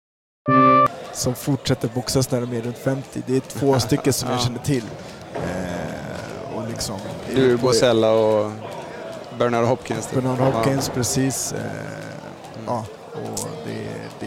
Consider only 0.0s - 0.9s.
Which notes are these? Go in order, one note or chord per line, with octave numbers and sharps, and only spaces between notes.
C3 D5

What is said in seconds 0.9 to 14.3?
som fortsätter boxas när de är runt 50. Det är två stycken som jag Ja. känner till. Eh, och liksom, Du, Bosella och Bernard Hopkins. typ. Bernard Hopkins, precis. Eh, ja, Och det,